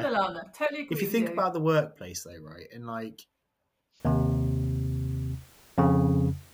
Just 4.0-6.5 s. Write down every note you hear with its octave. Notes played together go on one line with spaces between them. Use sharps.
D#2 C3
F2 C#3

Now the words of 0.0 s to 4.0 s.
well, Alana. Totally agree if you think you. about the workplace though right and like